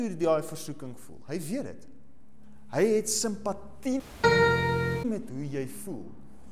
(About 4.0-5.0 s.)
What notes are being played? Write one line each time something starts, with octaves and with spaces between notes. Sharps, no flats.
F1 A#4